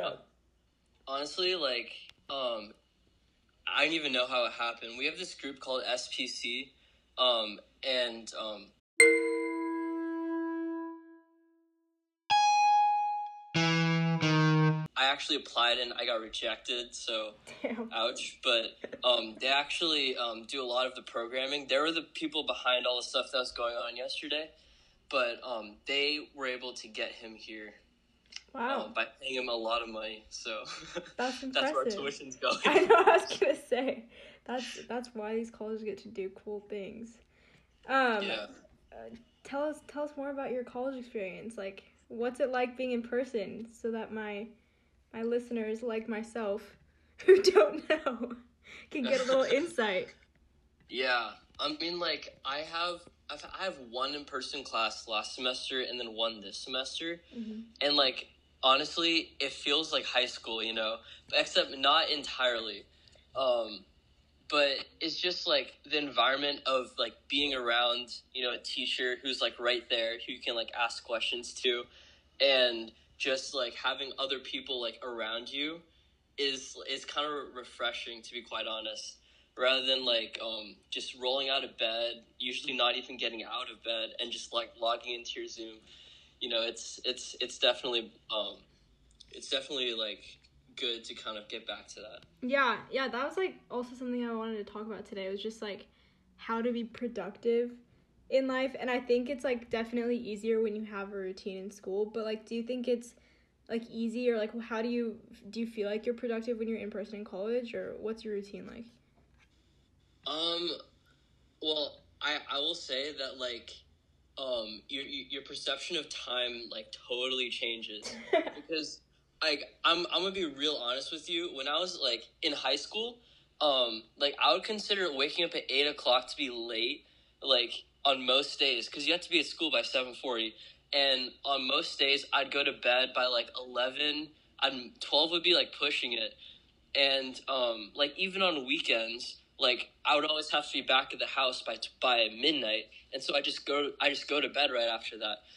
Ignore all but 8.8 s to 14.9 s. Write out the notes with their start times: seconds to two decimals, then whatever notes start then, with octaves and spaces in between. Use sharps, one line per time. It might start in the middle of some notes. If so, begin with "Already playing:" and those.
9.00 E4 A#4 C7
12.31 G#5
13.56 E3
14.22 D#3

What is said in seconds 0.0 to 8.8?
up? honestly, like, um, I don't even know how it happened. We have this group called SPC, um, and um,